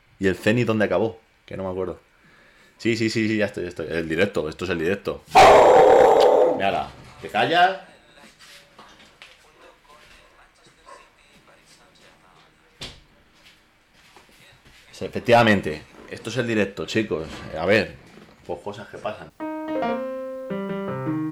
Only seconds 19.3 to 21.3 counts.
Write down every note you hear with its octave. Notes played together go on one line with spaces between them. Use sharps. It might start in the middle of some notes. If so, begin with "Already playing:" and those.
D#4
D#4
C4
A#3
C4
G3
G3
C3
D#3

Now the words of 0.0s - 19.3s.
¿Y el Zenit dónde acabó? Que no me acuerdo. Sí, sí, sí, sí, ya estoy, ya estoy. El directo, esto es el directo. Mira, ¿te callas? Efectivamente, esto es el directo, chicos. A ver, pues cosas que pasan.